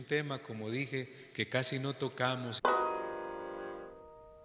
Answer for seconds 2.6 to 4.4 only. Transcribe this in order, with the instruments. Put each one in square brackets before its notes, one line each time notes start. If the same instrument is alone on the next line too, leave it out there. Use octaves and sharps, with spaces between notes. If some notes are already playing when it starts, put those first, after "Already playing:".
[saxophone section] G2 F3 B3 [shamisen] F#4 B4 [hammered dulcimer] A#4 D#5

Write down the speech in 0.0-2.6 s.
tema, como dije, que casi no tocamos